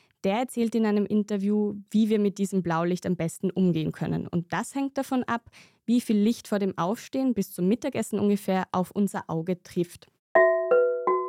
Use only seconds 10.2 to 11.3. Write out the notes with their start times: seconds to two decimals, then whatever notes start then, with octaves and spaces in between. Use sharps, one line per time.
10.35 F#4 E5
10.71 B4
11.07 F#4